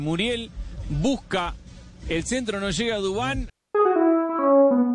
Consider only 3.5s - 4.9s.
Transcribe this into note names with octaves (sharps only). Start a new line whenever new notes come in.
G#4
F#4
E4
E4
C#4
B3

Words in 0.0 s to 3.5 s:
Muriel busca. El centro no llega a Dubán.